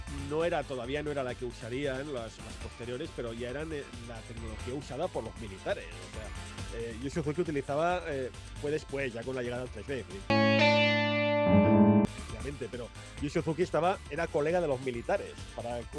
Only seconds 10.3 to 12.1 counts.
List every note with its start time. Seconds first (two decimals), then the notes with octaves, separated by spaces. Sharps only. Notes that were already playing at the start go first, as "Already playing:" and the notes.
Already playing: A2 C#4
10.59 D4
11.46 F#2
11.51 G#2
11.65 A2
11.74 G#2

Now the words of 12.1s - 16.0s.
obviamente, pero Yu Suzuki estaba, era colega de los militares para